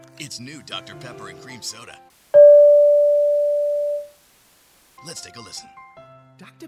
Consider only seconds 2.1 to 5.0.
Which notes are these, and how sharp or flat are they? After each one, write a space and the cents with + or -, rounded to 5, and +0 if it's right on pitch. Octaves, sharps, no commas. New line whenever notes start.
D5 -5